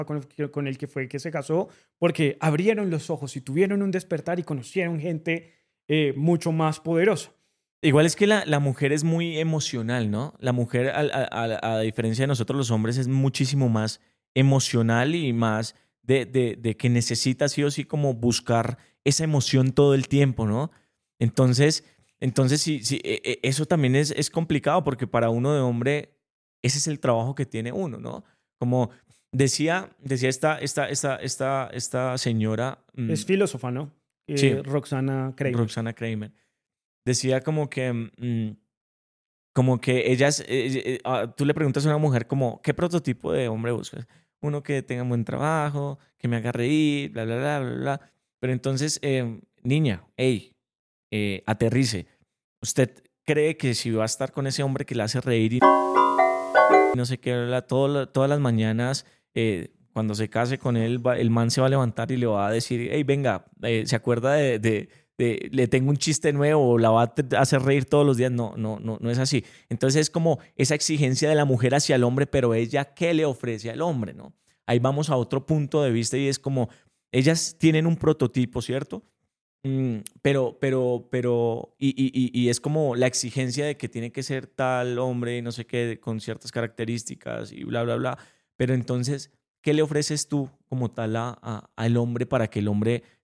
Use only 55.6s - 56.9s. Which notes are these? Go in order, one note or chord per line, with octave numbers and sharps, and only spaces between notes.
C#4 F#4 C#5 D#5 B5 C#6
F#4 G#4 B4 B5 C6 D#6
G#4 E5 F#5
C5 C#5 D#5 F#5 A5 C#6
D#4 G4 A4 C#5 F#5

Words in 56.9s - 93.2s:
no sé qué, todas las mañanas cuando se case con él, el man se va a levantar y le va a decir, hey, venga, eh, ¿se acuerda de, le tengo un chiste nuevo la va a hacer reír todos los días? No, no, no, no es así. Entonces es como esa exigencia de la mujer hacia el hombre, pero ella, ¿qué le ofrece al hombre? ¿no? Ahí vamos a otro punto de vista y es como, ellas tienen un prototipo, ¿cierto? Mm, pero, pero, pero, y, y, y, es como la exigencia de que tiene que ser tal hombre, no sé qué, con ciertas características y bla, bla, bla. Pero entonces ¿qué le ofreces tú como tal a, al hombre para que el hombre